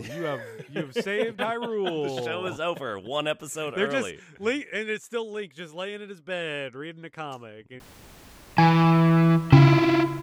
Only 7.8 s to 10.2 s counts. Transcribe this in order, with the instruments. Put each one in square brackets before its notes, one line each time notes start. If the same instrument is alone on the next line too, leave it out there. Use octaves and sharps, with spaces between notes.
[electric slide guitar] E3 [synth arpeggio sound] G#5
[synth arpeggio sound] C#3 [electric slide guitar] E4 F4